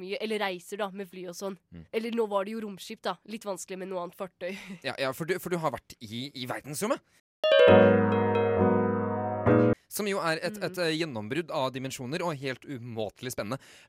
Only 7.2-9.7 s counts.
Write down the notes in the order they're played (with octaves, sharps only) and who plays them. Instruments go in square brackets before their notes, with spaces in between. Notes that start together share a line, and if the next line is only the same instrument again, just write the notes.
[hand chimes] D#5
C#5
B4
[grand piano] G#2 F#3 B3 [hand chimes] A#4
[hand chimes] A#4
A#4
[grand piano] G#2 F#3 B3
[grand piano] A#2 G#3 D#4 [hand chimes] B4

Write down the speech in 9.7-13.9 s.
som jo er et, et eh, gjennombrudd av dimensjoner og helt umåtelig spennende.